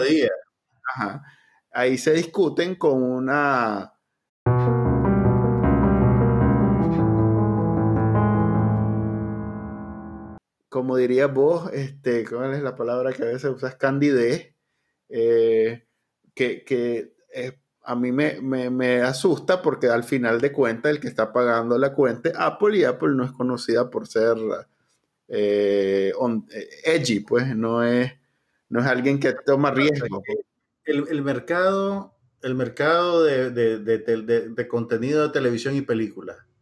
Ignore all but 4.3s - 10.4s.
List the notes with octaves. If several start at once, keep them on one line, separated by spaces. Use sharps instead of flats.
B2
A#3
C#2
G3
B2
A#3
C#2
G3
B2
A#3
C#2
G3
E3
A2
A2
G#3
E3
A2
A2
G#3
E3
A2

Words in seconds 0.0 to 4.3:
día, Ahí se discuten con una,